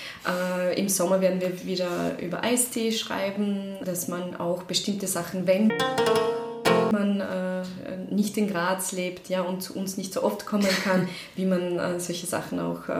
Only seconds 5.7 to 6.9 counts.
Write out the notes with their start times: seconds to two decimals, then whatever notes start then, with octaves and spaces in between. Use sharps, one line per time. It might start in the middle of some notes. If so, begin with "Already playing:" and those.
Already playing: D3 F3 A#4
5.80 C4
5.98 A#3
6.06 A3
6.16 A#3
6.65 C3 F3 A3 A#3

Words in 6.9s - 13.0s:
man äh, nicht in Graz lebt ja, und zu uns nicht so oft kommen kann, wie man äh, solche Sachen auch